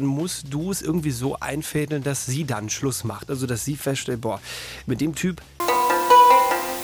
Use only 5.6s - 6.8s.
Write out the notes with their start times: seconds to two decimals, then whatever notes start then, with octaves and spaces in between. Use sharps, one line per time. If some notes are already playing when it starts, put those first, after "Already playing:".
Already playing: F4
5.68 B3
5.90 F3
6.10 B4
6.30 C4
6.51 F3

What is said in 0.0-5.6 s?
musst du es irgendwie so einfädeln, dass sie dann Schluss macht. Also, dass sie feststellt, boah, mit dem Typ,